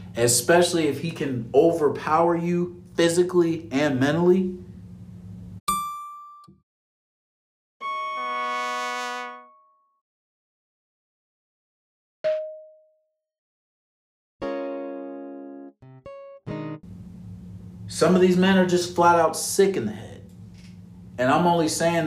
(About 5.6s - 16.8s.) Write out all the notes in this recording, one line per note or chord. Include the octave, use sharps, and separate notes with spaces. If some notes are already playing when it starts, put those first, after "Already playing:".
D6
D#5 C#6
B3
D#5
G#3 C#4 F4 G#4 A#4 C#5
C3
C#5
B2 D#3 G#3 A#3 D4 D#4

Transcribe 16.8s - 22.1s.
Some of these men are just flat out sick in the head. And I'm only saying